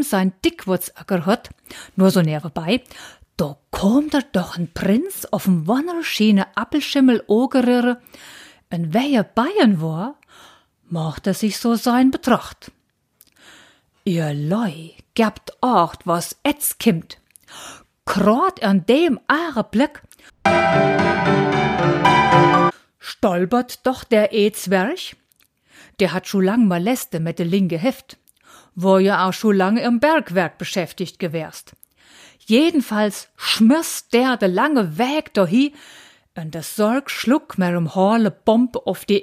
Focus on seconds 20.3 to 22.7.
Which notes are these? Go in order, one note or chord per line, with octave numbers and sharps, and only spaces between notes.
F2 E5 G5
D3 G3
F2
D3 G3
D2
D3 F3
D2 G5 B5
D3 F3
D6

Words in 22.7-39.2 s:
stolpert doch der E-Zwerch. Der hat schon lang Moleste mit de linke Heft, wo ja auch schon lange im Bergwerk beschäftigt gewärst. Jedenfalls schmiss der de lange Weg dahi und der Sorg schluck mer um Horle Bomb auf die